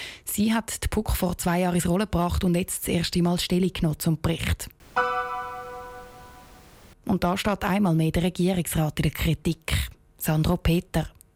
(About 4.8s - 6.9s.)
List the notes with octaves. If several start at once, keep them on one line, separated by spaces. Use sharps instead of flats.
B4 F#5 D6 E6 F#6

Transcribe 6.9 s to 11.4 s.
Und da steht einmal mehr der Regierungsrat in der Kritik. Sandro Peter.